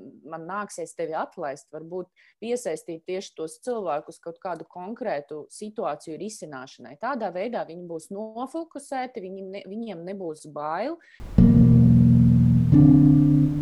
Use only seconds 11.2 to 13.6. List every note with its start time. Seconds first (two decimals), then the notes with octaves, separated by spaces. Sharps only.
11.38 E2 B2 F#3 A#3
12.72 D3 C4 D4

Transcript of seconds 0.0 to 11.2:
man nāksies tevi atlaist, varbūt piesaistīt tieši tos cilvēkus kaut kādu konkrētu situāciju risināšanai. Tādā veidā viņi būs nofokusēti, viņi ne, viņiem nebūs bail,